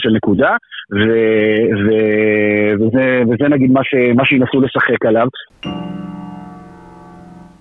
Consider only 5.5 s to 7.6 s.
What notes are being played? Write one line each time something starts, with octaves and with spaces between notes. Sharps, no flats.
C2 F2 D4 F7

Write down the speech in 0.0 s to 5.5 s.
של נקודה, ו, ו, וזה, וזה נגיד מה, ש, מה שינסו לשחק עליו.